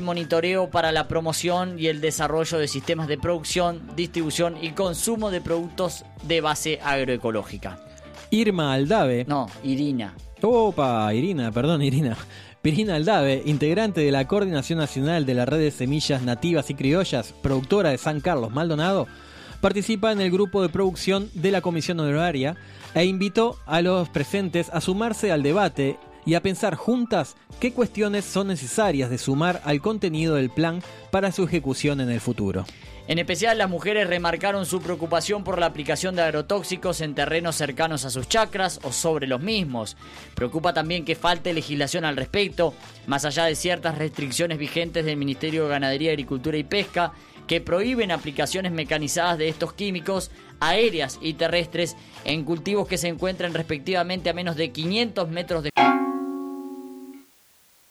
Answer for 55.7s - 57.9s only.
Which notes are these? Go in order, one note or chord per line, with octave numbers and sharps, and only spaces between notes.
C4 C#4 F#4 F5 G5 G#5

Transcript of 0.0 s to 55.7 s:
monitoreo para la promoción y el desarrollo de sistemas de producción, distribución y consumo de productos de base agroecológica. Irma Aldave. No, Irina. Opa, Irina, perdón, Irina. Pirina Aldave, integrante de la Coordinación Nacional de la Red de Semillas Nativas y Criollas, productora de San Carlos Maldonado, participa en el grupo de producción de la Comisión Honoraria e invitó a los presentes a sumarse al debate y a pensar juntas qué cuestiones son necesarias de sumar al contenido del plan para su ejecución en el futuro. En especial las mujeres remarcaron su preocupación por la aplicación de agrotóxicos en terrenos cercanos a sus chacras o sobre los mismos. Preocupa también que falte legislación al respecto, más allá de ciertas restricciones vigentes del Ministerio de Ganadería, Agricultura y Pesca que prohíben aplicaciones mecanizadas de estos químicos aéreas y terrestres en cultivos que se encuentran respectivamente a menos de 500 metros de